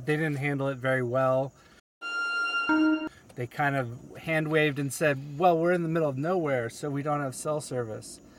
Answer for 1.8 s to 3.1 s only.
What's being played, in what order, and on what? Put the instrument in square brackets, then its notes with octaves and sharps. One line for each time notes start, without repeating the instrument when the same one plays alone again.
[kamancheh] F6
[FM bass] D#4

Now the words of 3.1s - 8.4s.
they kind of hand waved and said well we're in the middle of nowhere so we don't have cell service